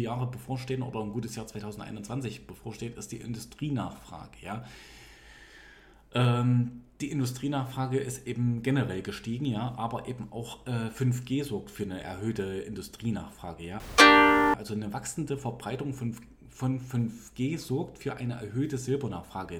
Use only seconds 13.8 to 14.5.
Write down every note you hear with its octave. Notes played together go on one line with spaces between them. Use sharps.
A#3 D4 G4